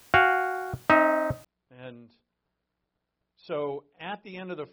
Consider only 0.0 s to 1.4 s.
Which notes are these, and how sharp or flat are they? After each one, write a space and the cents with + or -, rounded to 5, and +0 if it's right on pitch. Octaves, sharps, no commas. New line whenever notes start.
F#4 +0 F5 +0 G#5 -40
C4 +35 D#4 +0 E5 -30